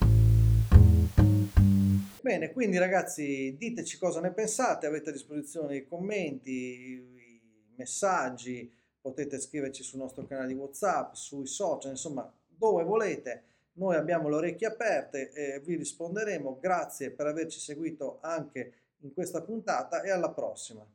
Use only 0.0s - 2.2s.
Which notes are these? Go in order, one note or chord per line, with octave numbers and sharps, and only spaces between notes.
A1
E2 G#2
G#2 F#3
G2